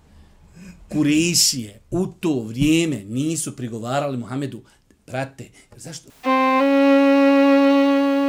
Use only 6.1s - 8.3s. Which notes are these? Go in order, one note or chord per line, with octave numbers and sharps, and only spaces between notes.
C4
C#4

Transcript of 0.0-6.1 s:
Kurešije u to vrijeme nisu prigovarali Muhamedu, brate, zašto?